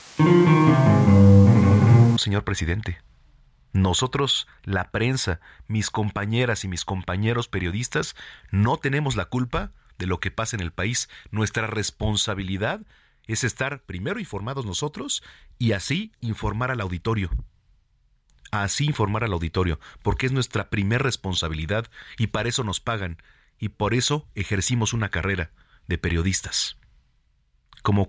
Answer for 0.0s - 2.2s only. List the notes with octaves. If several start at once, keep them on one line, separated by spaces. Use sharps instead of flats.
D#3
F3
D#3
C3
G#2
G2
A#2
G#2
G2
G#2
C3
A#2